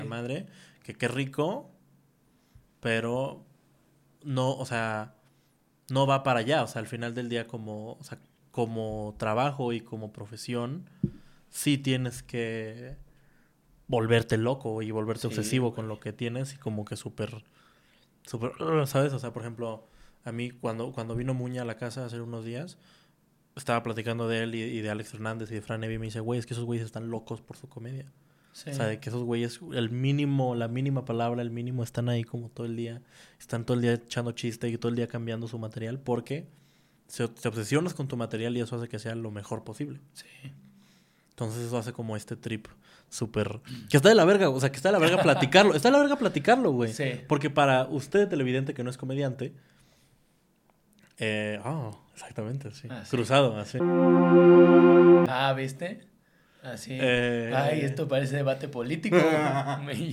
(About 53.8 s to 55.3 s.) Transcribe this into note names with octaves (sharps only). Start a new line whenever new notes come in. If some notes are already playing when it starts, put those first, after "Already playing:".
Already playing: F3 C4
F4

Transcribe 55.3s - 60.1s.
Ah, ¿viste? Así. Eh. Ay, esto parece debate político.